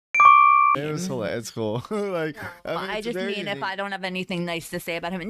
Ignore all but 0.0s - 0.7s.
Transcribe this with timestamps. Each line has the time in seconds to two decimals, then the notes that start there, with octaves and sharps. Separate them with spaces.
0.15 D7
0.20 D6
0.25 C#6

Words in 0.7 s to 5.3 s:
Name is hilarious. It's cool. like I, mean, I just mean if. I don't have anything nice to say about him.